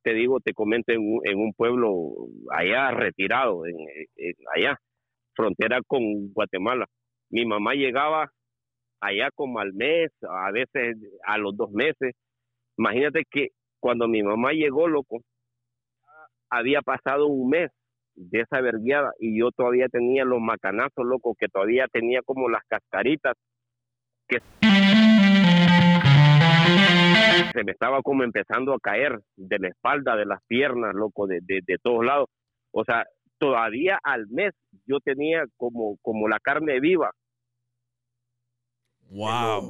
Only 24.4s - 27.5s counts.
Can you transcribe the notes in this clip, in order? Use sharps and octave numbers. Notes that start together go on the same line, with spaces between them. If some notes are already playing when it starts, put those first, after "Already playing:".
A3
G3
A3
G3
F3
F3
F3
C#3
D3
E3
F3
G3
F3
A3
F3